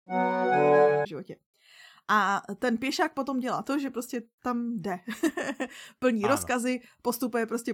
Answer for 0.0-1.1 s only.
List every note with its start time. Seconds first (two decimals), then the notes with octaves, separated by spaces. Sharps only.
0.09 F#3 B3 F#5
0.51 D3 G#5
0.72 G#5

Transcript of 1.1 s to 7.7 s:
životě. A ten pěšák potom dělá to, že prostě tam jde. Plní ano. rozkazy, postupuje prostě